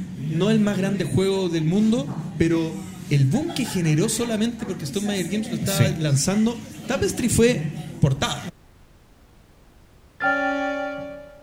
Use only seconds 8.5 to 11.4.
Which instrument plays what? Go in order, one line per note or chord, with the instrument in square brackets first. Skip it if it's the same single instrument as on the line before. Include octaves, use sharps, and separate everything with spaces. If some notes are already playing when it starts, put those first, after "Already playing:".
[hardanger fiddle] C#4 D5 [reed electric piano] G5 F6 A6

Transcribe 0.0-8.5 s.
no el más grande juego del mundo, pero el boom que generó solamente porque Stone Meyer Games lo estaba Sí. lanzando, Tapestry fue portada.